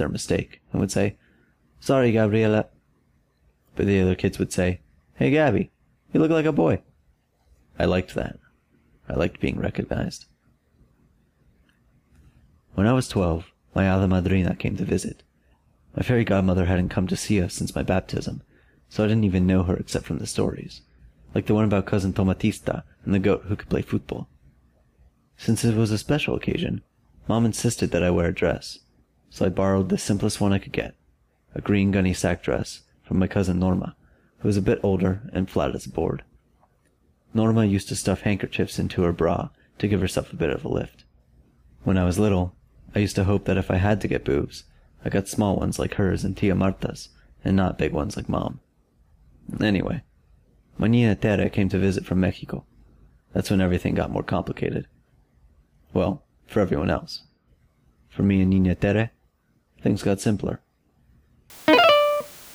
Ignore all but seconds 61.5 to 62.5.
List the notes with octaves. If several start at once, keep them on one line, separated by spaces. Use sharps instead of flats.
D#4
B4
F5
E5
D5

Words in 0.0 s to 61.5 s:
their mistake and would say, Sorry, Gabriela. But the other kids would say, Hey, Gabby, you look like a boy. I liked that. I liked being recognized. When I was 12, my Hada Madrina came to visit. My fairy godmother hadn't come to see us since my baptism, so I didn't even know her except from the stories like the one about cousin Tomatista and the goat who could play football. Since it was a special occasion, Mom insisted that I wear a dress, so I borrowed the simplest one I could get, a green gunny sack dress from my cousin Norma, who was a bit older and flat as a board. Norma used to stuff handkerchiefs into her bra to give herself a bit of a lift. When I was little, I used to hope that if I had to get boobs, I got small ones like hers and Tia Marta's, and not big ones like Mom. Anyway, my Nina Tere came to visit from Mexico. That's when everything got more complicated. Well, for everyone else. For me and Nina Tere, things got simpler.